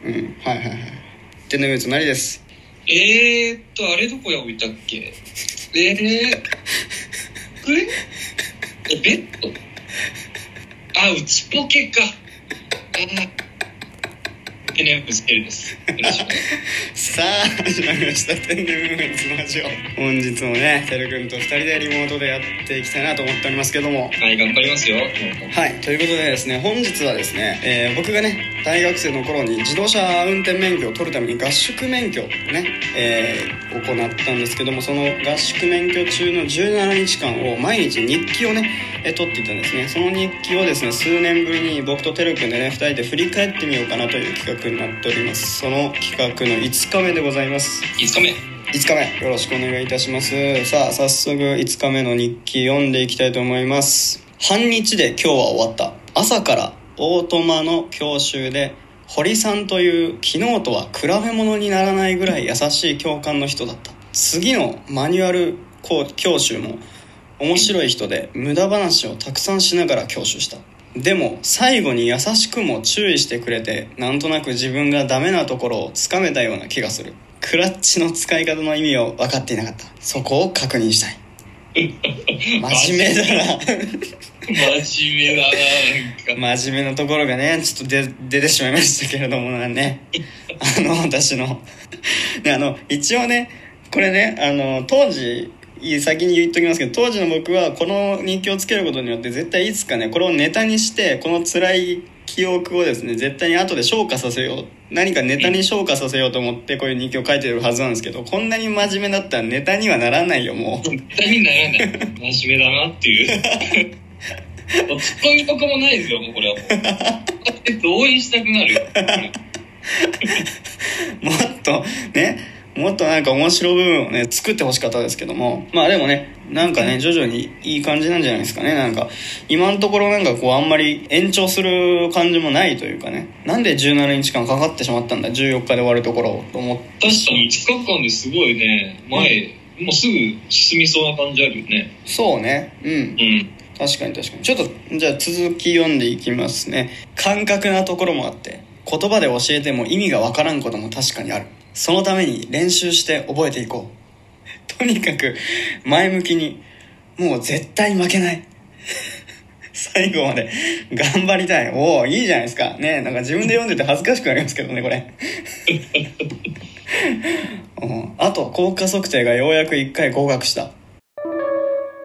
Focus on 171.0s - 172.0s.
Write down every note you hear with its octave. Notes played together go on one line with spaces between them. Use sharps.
D5
E4
D5
C#5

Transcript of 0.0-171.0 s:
うん。はいはいはい。天然ブーツなりです。えーっと、あれどこへ置いたっけ？えー、これえ、ベッド？あ、内ポケか。あケルです。よろしく。さあ始まりました天然ブーツラジオ 本日もねてるくんと2人でリモートでやっていきたいなと思っておりますけどもはい、頑張りますよ。はいということでですね本日はですね、えー僕がね大学生の頃に自動車運転免許を取るために合宿免許をね、えー行ったんですけどもその合宿免許中の17日間を毎日日記をね、えー取っていたんですねその日記をですね数年ぶりに僕とてるくんでね2人で振り返ってみようかなという企画になっております。その企画の5日目でございます。5日目。5日目。よろしくお願いいたします。さあ早速5日目の日記読んでいきたいと思います。半日で今日は終わった。朝からオートマの教習で堀さんという昨日とは比べ物にならないぐらい優しい教官の人だった。次のマニュアル講教習も面白い人で無駄話をたくさんしながら教習したでも最後に優しくも注意してくれてなんとなく自分がダメなところをつかめたような気がする。クラッチの使い方の意味を分かっていなかった。そこを確認したい。真面目だな。真面目だな、なんか。真面目なところがねちょっと出出てしまいましたけれどもね。あの私の。であの一応ねこれねあの当時先に言っときますけど当時の僕はこの日記をつけることによって絶対いつかねこれをネタにしてこの辛い記憶をですね絶対に後で消化させよう何かネタに消化させようと思ってこういう日記を書いてるはずなんですけどこんなに真面目だったらネタにはならないよもう絶対にならない。真面目だなっていう。もう突っ込みとこもないですよ、もうこれはもう。だって動員したくなるよ。もっとねもっとなんか面白い部分をね作ってほしかったですけども。まあでもねなんかね徐々にいい感じなんじゃないですかね。なんか今のところなんかこうあんまり延長する感じもないというかね。なんで17日間かかってしまったんだ14日で終わるところをと思って。確かに5日間ですごいね、前、もうすぐ 進みそうな感じあるよね。そうね。うん。うん。確かに確かに。ちょっとじゃあ続き読んでいきますね。感覚なところもあって言葉で教えても意味がわからんことも確かにあるそのために練習して覚えていこう。とにかく前向きにもう絶対負けない。最後まで。頑張りたい。おおいいじゃないですか。ねなんか自分で読んでて恥ずかしくなりますけどねこれ。うん。あと効果測定がようやく1回合格した。